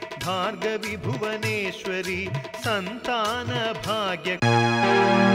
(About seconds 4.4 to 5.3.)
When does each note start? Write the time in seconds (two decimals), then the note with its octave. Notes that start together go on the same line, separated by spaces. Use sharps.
4.42 A#2 G#5
4.83 G3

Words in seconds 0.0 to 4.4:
भार्गवी भुवनेश्वरी सन्तानभाग्यकुर्पि